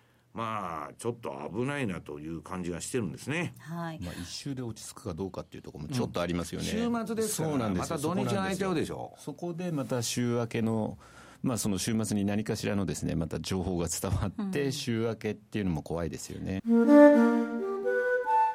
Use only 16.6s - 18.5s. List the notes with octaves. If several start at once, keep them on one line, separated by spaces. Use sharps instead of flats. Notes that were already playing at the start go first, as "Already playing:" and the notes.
A#3
D4
A#3
G4
B4
A5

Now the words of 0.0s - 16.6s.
まあ、ちょっと危ないなという感じがしてるんですね。はい。まあ、一周で落ち着くかどうかっていうところもちょっとありますよね。うん、週末ですから、そうなんですまた土日空いちゃうでしょ。そこでまた週明けの、まあ、その週末に何かしらのですね、また情報が伝わって、週明けっていうのも怖いですよね。